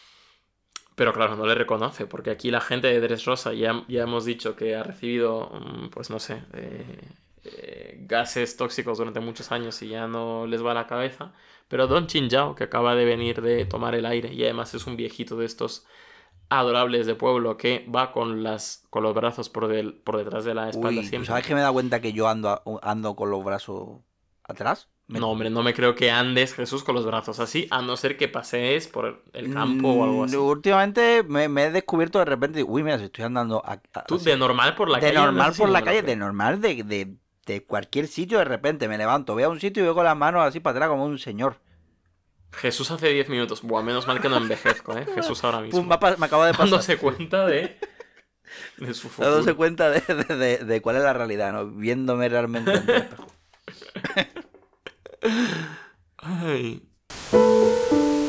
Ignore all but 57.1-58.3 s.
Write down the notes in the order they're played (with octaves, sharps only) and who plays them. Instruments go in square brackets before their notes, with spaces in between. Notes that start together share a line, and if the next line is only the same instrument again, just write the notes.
[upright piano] A3 [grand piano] A4 B4
[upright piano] A#4
D4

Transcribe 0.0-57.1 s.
Pero claro, no le reconoce, porque aquí la gente de Dressrosa ya, ya hemos dicho que ha recibido, mm, pues no sé, eh, eh, gases tóxicos durante muchos años y ya no les va la cabeza. Pero Don Chinjao, que acaba de venir de tomar el aire y además es un viejito de estos adorables de pueblo que va con las con los brazos por, del, por detrás de la espalda Uy, siempre. ¿sabes que me da cuenta que yo ando, ando con los brazos atrás? Me- No, hombre, no me creo que andes Jesús con los brazos así, a no ser que pasees por el campo o algo así. Mm, Últimamente me, me he descubierto de repente, uy, mira, si estoy andando a- a- Tú así. de normal por la de calle. normal andas así, por no la me lo calle, de normal de, de, de cualquier sitio, de repente me levanto, voy a un sitio y veo con las manos así para atrás como un señor. Jesús hace 10 minutos. Buah, menos mal que no envejezco, ¿eh? Jesús ahora mismo. Pum, va pa- me acaba de pasar. dándose cuenta de, de su futuro. dándose cuenta de, de- de- de cuál es la realidad, ¿no? Viéndome realmente en el espejo. Ay.